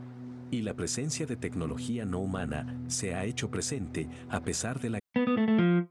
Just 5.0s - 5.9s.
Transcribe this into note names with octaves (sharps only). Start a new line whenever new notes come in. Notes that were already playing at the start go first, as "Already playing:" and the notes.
B3
B3
A3
A3
F3